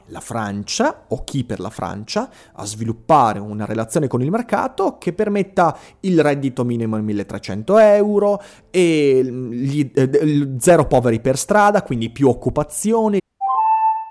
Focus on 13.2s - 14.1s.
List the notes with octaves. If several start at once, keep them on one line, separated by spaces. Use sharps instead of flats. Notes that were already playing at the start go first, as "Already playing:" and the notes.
G5
C6
A5